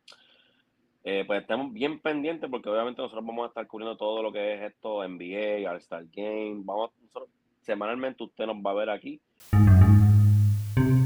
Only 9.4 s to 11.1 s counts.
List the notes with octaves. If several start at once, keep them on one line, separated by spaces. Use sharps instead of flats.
G#2
F#2
G#2
C3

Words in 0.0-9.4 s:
Eh, pues estamos bien pendientes porque obviamente nosotros vamos a estar cubriendo todo lo que es esto NBA, All-Star Game. Vamos, semanalmente usted nos va a ver aquí